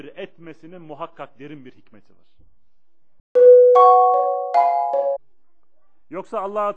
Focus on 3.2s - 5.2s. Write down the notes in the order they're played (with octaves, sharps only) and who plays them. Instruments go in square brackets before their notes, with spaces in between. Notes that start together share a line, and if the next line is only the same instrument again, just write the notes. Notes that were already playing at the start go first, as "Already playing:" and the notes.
[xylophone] B4
F#5 C#6
C#5
F5 G#5 B5
C#5